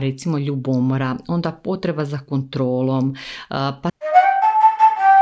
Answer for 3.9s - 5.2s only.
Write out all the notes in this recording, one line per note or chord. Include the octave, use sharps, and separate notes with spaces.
D#5
F#5
G5
A5
A5
A5
G5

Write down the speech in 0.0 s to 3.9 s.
recimo ljubomora, onda potreba za kontrolom, pa